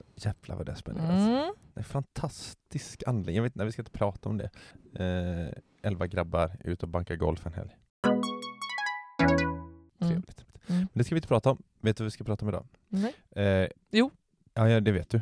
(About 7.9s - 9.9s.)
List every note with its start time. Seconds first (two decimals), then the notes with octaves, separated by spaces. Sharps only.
8.04 B2 G#3 B3 B5
8.23 C#6
8.42 C#6
8.62 C#6
8.69 B5
8.78 G#5
8.86 B5
9.19 E2 E3 C#4 B4
9.28 C#5
9.38 B4